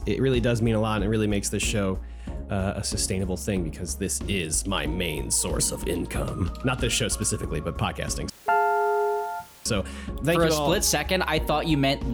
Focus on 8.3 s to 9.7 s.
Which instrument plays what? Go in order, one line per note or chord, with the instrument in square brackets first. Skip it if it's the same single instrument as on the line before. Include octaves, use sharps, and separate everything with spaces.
[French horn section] G#4 [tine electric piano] F5 A5 F6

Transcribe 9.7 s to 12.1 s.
So thank For you a all. split second, I thought you meant